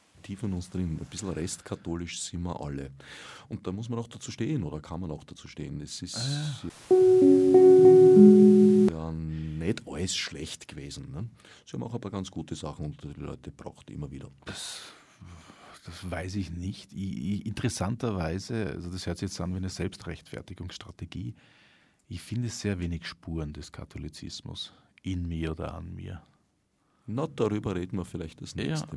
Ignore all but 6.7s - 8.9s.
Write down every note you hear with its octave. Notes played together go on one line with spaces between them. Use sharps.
F#4
C#4
F#4
F#4
G#3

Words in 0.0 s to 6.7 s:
tief in uns drin. Ein bisschen restkatholisch sind wir alle. Und da muss man auch dazu stehen oder kann man auch dazu stehen. Es ist ah, ja.